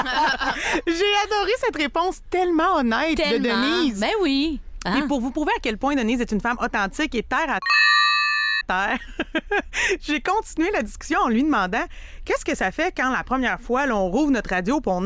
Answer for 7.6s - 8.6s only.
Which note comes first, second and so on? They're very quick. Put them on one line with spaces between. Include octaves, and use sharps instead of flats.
C#6 A#6 D6 A6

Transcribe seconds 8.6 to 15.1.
terre, j'ai continué la discussion en lui demandant qu'est-ce que ça fait quand la première fois là, on rouvre notre radio et on